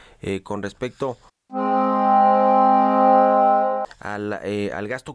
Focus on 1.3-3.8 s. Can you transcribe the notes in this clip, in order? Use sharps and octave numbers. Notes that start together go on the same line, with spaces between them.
G#3 C4